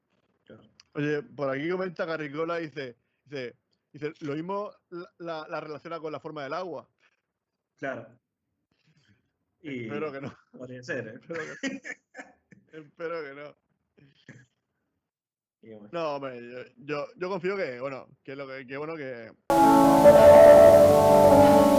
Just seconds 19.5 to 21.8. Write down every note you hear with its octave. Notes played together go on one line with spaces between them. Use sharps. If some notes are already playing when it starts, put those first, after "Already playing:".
Already playing: C#3 E3 C#4
A3
D3
A3 D5
E5
D3 D5
E5
G2 D5
E5
F3 D5
D3
G2
D5
C#4 C#5
A3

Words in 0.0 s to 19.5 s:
Claro. Oye, por aquí comenta Carricola, dice, dice, dice lo mismo la, la- la relaciona con la forma del agua. Claro. Y Espero que no. podría ser, ¿eh? Espero que, espero que no. Bueno, No, hombre, yo, yo, yo confío que, bueno, que lo que, que bueno que,